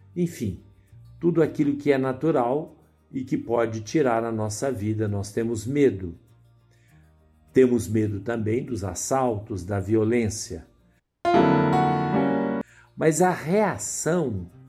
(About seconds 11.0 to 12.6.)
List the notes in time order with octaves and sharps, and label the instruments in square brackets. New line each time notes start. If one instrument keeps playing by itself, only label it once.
[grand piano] F4
[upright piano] F2 D3 F#3 A#3 [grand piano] E4
[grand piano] F#4
[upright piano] G3 A#3 C#4